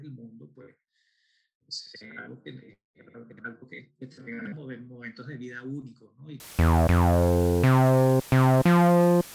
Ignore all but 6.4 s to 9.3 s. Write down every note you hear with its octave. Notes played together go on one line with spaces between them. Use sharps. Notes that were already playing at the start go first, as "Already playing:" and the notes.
E2
F2
C3
C3
F3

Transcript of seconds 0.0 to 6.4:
del mundo, pues, pues es algo que, algo que, que te momentos de vida únicos, ¿no? Y